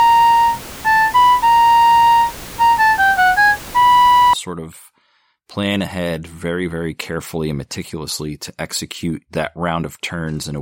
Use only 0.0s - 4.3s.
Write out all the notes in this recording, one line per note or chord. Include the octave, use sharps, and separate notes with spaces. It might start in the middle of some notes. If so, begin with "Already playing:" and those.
Already playing: A#5
A5
B5
A#5
A#5
A5
G5
F#5
G#5
B5